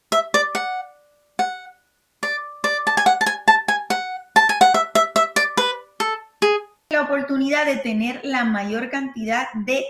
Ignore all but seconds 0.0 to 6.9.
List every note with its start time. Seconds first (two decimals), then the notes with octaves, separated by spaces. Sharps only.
0.12 E5
0.34 D5
0.55 F#5
1.39 F#5
2.23 D5
2.64 D5
2.87 A5
2.97 G#5
3.06 F#5
3.21 A5
3.26 G#5
3.48 A5
3.68 G#5
3.90 F#5
4.36 A5
4.49 G#5
4.61 F#5
4.74 E5
4.95 E5
5.16 E5
5.36 D5
5.57 B4
6.00 A4
6.42 G#4